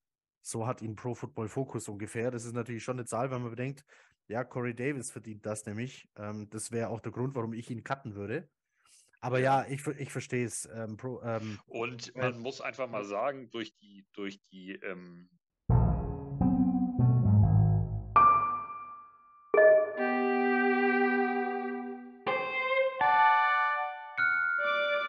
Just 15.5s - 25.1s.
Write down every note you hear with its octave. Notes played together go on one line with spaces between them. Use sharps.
D#1 A#1 C#3
C#3
F#3 B3 C4
B2 A3
G#2 F#3
G#1 D#3
D6
G#4 D#5
B3 G4
C5
D5 F#5 A5
F6 F#6 C#7
D5 D6